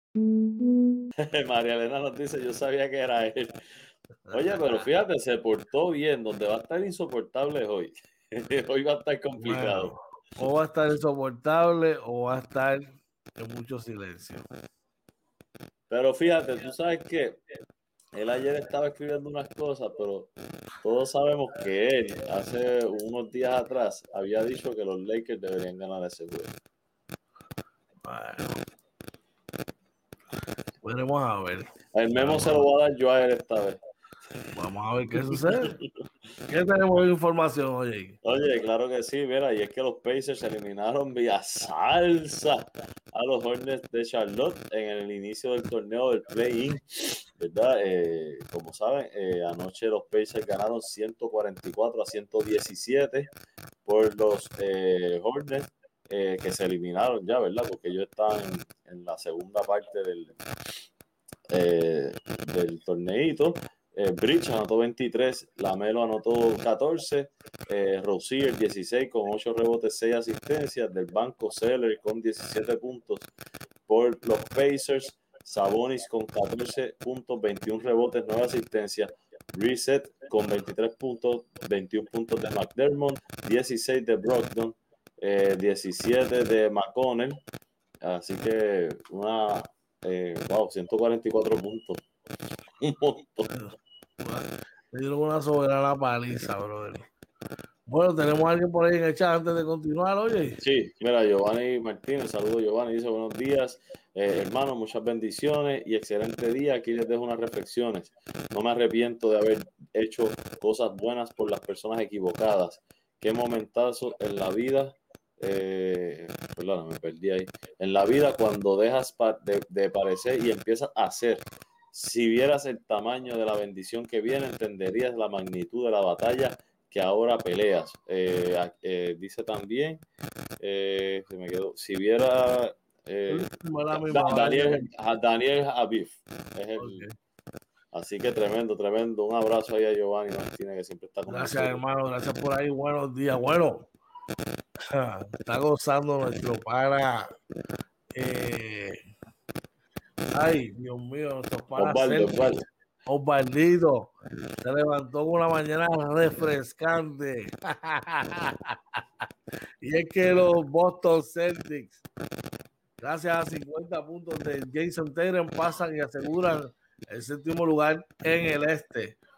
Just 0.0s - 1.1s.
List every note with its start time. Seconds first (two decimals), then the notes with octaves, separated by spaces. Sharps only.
0.15 A3
0.60 B3